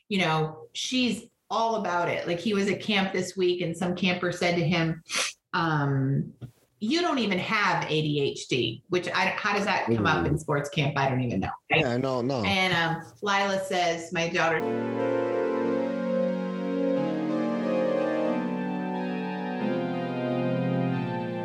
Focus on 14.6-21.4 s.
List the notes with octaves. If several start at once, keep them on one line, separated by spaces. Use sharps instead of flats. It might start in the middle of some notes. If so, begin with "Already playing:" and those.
Already playing: A#2 G3 A#3 C#4 F4 A4 B4
A#4 C5
F#3 A#3 C#4
D3 F#3 A#3 D#4 G#4
C5 D5
C#5 D#5
G5 A5
D3 F#3 B3
G#5 A#5
C3 F3 G#3 B3 F5 G5
D#5 F5
D#5 F5
A#2 F3 G#3 G5 A5